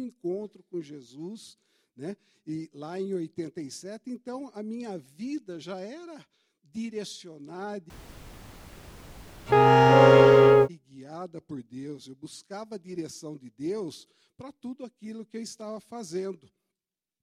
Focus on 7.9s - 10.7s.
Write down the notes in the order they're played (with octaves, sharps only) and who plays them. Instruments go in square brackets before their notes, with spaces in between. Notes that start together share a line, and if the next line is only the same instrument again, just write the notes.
[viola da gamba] C3 A#4 [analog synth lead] G#4
[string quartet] C#4 C5 C#5